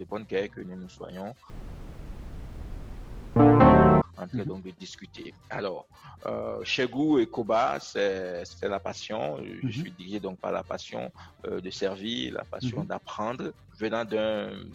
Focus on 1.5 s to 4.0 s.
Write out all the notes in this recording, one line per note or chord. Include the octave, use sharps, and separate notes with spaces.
A#2 D3
D#2 F#3 A3 C4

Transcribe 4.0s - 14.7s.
en train donc de discuter. Alors, euh, Chegou et Koba, c'est la passion. Je mhm. suis dirigé donc par la passion euh, de servir, la passion mhm. d'apprendre. Venant d'un